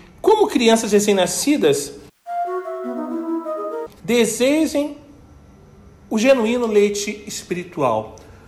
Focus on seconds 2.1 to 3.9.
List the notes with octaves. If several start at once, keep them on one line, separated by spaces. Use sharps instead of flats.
F5
F#4
E5
B3
D#4
E4
E4
D#5
G#4
A#4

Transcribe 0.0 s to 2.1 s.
como crianças recém-nascidas,